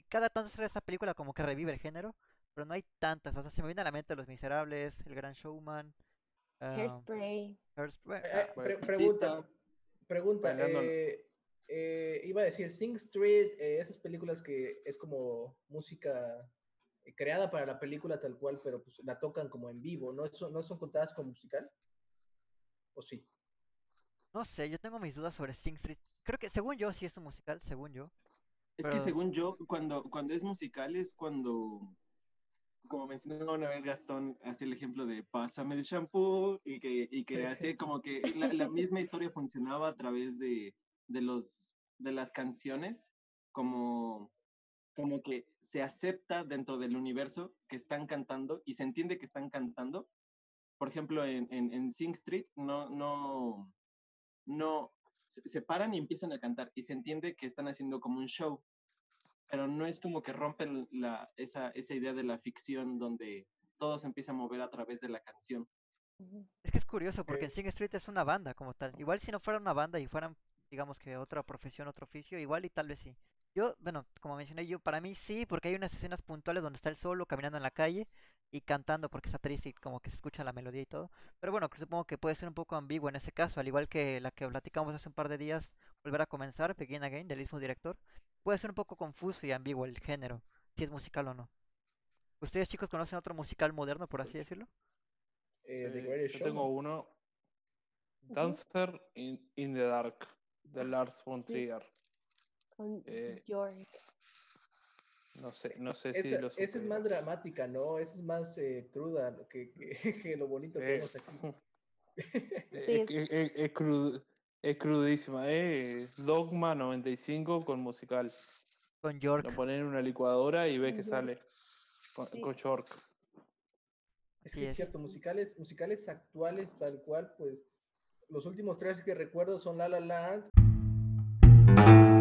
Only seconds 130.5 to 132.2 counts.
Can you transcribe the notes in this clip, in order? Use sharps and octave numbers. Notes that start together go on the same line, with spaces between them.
A2
A#2
G2
G#2
A2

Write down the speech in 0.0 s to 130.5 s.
cada tanto sale esa película como que revive el género, pero no hay tantas, o sea, se me viene a la mente Los Miserables, El Gran Showman, ah, Hairspray. Hairspray, Eh, pre- Artista. pregunta, pregunta. Eh, eh, iba a decir Sing Street, eh, esas películas que es como música creada para la película tal cual, pero pues la tocan como en vivo, ¿no? Eso, ¿No son contadas como musical? ¿O sí? no sé, yo tengo mis dudas sobre Sing Street, creo que según yo sí es un musical, según yo, Es Pero- que según yo, cuando, cuando es musical es cuando, como mencionó una vez Gastón, hace el ejemplo de pásame el shampoo y que, y que hace como que la, la misma historia funcionaba a través de, de, los, de las canciones, como, como que se acepta dentro del universo que están cantando y se entiende que están cantando. Por ejemplo, en, en, en Sing Street no, no, no, se paran y empiezan a cantar y se entiende que están haciendo como un show, pero no es como que rompen la, esa, esa idea de la ficción donde todo se empieza a mover a través de la canción. Es que es curioso porque Eh. en Sing Street es una banda como tal. Igual si no fuera una banda y fueran, digamos que otra profesión, otro oficio, igual y tal vez sí. Yo, bueno, como mencioné yo, para mí sí, porque hay unas escenas puntuales donde está él solo caminando en la calle y cantando porque está triste y como que se escucha la melodía y todo. Pero bueno, supongo que puede ser un poco ambiguo en ese caso, al igual que la que platicamos hace un par de días, Volver a comenzar, Begin Again, del mismo director. Puede ser un poco confuso y ambiguo el género, si es musical o no. ¿Ustedes chicos conocen otro musical moderno, por así decirlo? Eh, Eh, yo tengo uno. Dancer in, in the Dark, de Lars von Sí. Con Eh, York. No sé, no sé si lo esa es más dramática, ¿no? Esa es más eh, cruda que, que, que lo bonito que vemos aquí. es, crudísima, eh. Dogma 95 con musical. Con York. Lo ponen en una licuadora y ves que sale con, Sí. con York. Es que es es. cierto, musicales, musicales actuales tal cual, pues los últimos tres que recuerdo son La La Land,